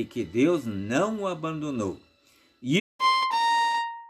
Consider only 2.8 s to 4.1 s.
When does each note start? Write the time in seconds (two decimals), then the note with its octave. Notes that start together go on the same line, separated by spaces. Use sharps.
3.01 C6
3.32 A#5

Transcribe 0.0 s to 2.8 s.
que Deus não o abandonou. E